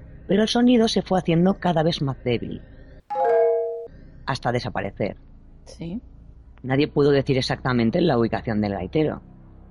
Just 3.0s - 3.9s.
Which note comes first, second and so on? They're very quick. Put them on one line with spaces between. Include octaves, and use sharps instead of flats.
G#5 C5 F5 A#4 E5